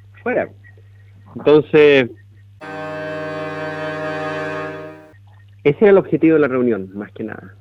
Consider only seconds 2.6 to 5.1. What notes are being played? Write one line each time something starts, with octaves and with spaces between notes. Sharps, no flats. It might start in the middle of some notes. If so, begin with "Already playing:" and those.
G2 D#3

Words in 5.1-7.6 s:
ese era el objetivo de la reunión, más que nada.